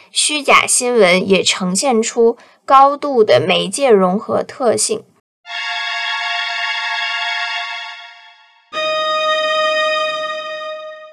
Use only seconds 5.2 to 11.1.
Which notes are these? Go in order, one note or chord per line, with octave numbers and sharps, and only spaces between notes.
F5 A5 A#5 C#6 G#6
D#5 D#6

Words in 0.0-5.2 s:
虚假新闻也呈现出。高度的媒介融合特性，